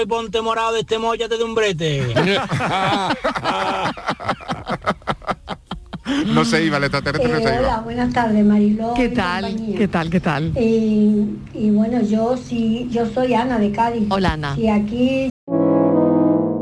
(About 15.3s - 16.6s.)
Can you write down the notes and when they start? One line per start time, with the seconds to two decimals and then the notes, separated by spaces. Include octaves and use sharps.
15.50 G#2 E3 C#4 E4
15.91 B3 D#4
16.31 A#3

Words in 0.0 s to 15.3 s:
y ponte morado de este mollate de un brete. No se iba el extraterrestre, no se Eh, hola, buenas tardes, Mariló. ¿Qué tal? compañía. ¿Qué tal? ¿Qué tal? Eh, y bueno, yo sí, yo soy Ana de Cádiz. Hola, Ana. Si aquí